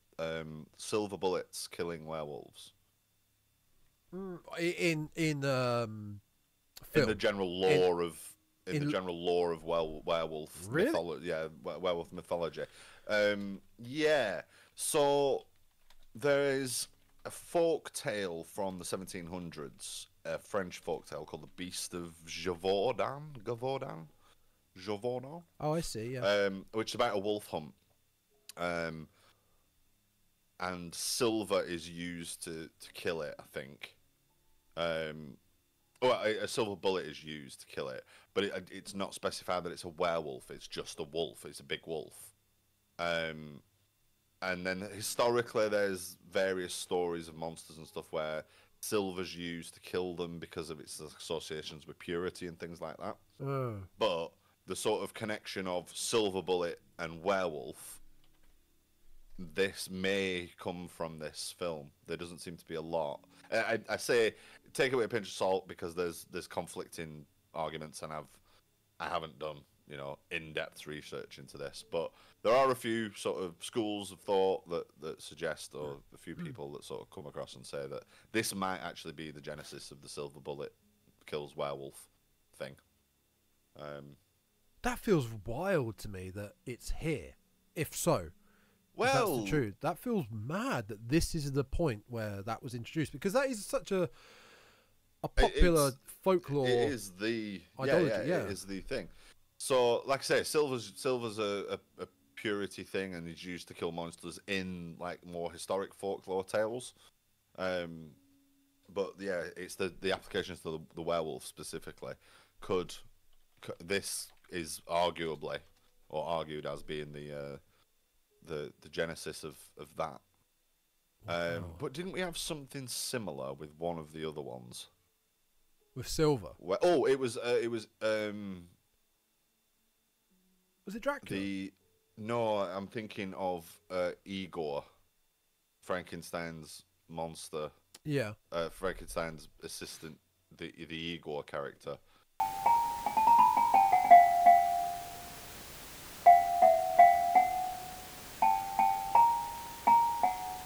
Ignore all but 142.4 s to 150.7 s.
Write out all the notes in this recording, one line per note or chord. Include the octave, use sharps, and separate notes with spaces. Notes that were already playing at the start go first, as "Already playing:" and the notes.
Already playing: G5 A5
G#5 A#5
G#5
A5
A#5
A5 B5
G#5 A#5
G5 A5
F#5 G#5
G#5
F5 G5
F5 G5
F5 G5
E5 F#5
F5 G5
F#5 G#5
G5 A5
G5 A5
G#5 A#5
G#5 A#5
F#5 G#5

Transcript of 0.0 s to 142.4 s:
um, silver bullets killing werewolves in in um, in the general lore of in, in- the general lore of wel- werewolf Really? mythology. Yeah, werewolf mythology. Um, yeah. So there is a folk tale from the 1700s, a French folk tale called the Beast of Gévaudan. Gévaudan, Gévaudan oh, I see. Yeah. um, which is about a wolf hunt. Um, and silver is used to, to kill it, I think. Um, well, a, a silver bullet is used to kill it, but it, it's not specified that it's a werewolf. It's just a wolf. It's a big wolf. Um, and then historically, there's various stories of monsters and stuff where silver's used to kill them because of its associations with purity and things like that. Uh, But the sort of connection of silver bullet and werewolf, this may come from this film. There doesn't seem to be a lot. I, I, I say take away a pinch of salt because there's there's conflicting arguments, and I've I haven't done you know in-depth research into this, but there are a few sort of schools of thought that that suggest, or a few people that sort of come across and say that this might actually be the genesis of the silver bullet kills werewolf thing. Um, that feels wild to me that it's here. If so, if well, that's the truth. That feels mad that this is the point where that was introduced because that is such a a popular folklore. It is the yeah, yeah, yeah. It is the thing. So, like I say, silver's silver's a, a, a purity thing, and is used to kill monsters in like more historic folklore tales. Um, but yeah, it's the the applications to the, the werewolf specifically. Could, could this is arguably or argued as being the uh, the the genesis of of that. Um, but didn't we have something similar with one of the other ones? with silver. Well, oh, it was uh, it was um Was it Dracula? the no, I'm thinking of uh, Igor, Frankenstein's monster, yeah, uh, Frankenstein's assistant, the the Igor character.